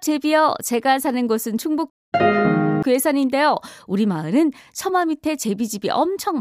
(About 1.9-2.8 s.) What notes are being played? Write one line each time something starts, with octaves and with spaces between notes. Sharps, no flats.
F5
G#3 D#5
D#3